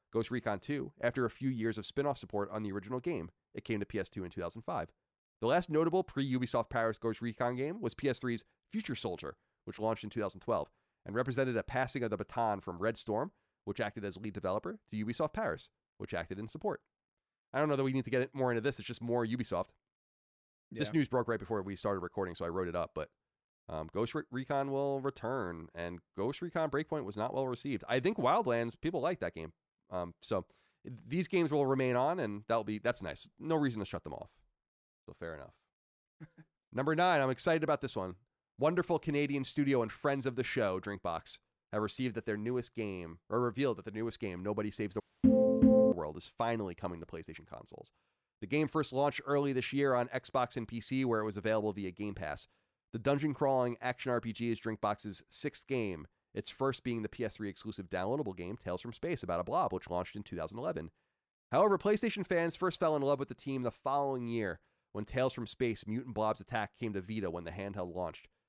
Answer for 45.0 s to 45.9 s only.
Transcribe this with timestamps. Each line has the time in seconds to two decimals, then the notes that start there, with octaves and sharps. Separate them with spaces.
45.24 A3 C4
45.62 A3 C4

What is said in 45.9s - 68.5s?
World, is finally coming to PlayStation consoles. The game first launched early this year on Xbox and PC, where it was available via Game Pass. The dungeon crawling action RPG is Drinkbox's sixth game, its first being the PS3 exclusive downloadable game Tales from Space about a blob, which launched in 2011. However, PlayStation fans first fell in love with the team the following year when Tales from Space Mutant Blob's Attack came to Vita when the handheld launched.